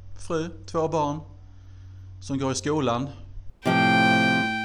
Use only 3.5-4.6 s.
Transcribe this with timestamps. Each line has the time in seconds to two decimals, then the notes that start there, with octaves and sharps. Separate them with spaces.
3.66 A2 C3 F3 G5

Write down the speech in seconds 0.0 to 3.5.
Fru, två barn som går i skolan.